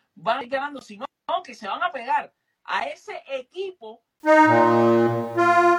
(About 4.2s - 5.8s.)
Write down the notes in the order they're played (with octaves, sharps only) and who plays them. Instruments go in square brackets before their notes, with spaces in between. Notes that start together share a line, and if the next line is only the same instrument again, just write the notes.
[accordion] D#4
A#2
F4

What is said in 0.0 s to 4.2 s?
van a ir ganando, sino que se van a pegar a ese equipo